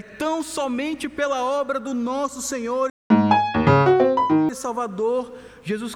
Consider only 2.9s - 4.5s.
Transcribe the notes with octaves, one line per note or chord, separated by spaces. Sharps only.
G#2
G#5
D#2
C#3
F#4
C4
B5
D#3